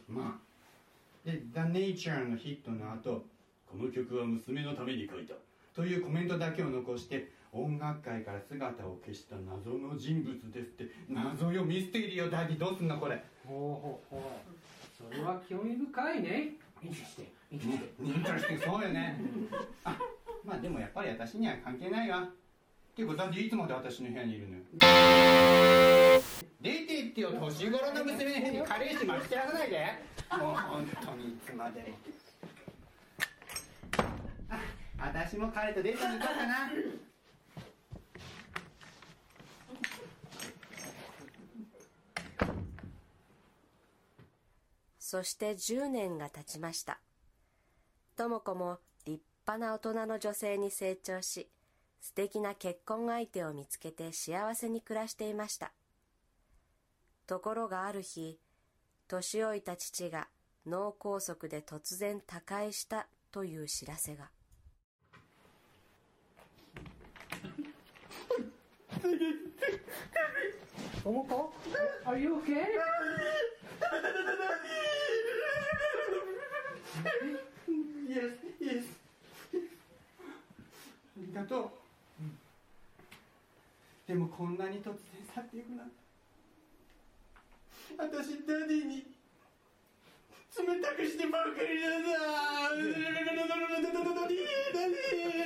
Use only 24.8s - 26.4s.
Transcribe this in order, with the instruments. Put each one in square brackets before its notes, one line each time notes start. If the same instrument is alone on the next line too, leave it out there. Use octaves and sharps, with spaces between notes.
[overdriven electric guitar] C4 A4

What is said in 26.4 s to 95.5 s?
出てってよ年頃の娘の部屋に加齢臭撒き散らさないで。もう本当にいつまで。もあ私も彼とデートに行こうかな そして10年が経ちました。智子も立派な大人の女性に成長し、素敵な結婚相手を見つけて幸せに暮らしていました。ところがある日年老いた父が脳梗塞で突然他界したという知らせが桃子 Are you okay? Yes yes ありがとう、でもこんなに突然去っていくなんて。私 Daddy に。冷たくしてばかりだな。Daddy。